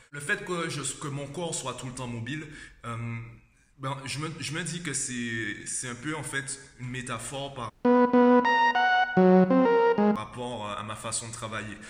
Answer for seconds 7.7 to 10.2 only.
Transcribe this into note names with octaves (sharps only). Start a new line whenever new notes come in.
B3
B3
A#5
F#5
F#3
C4
A#4
G#3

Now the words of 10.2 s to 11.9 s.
rapport à ma façon de travailler.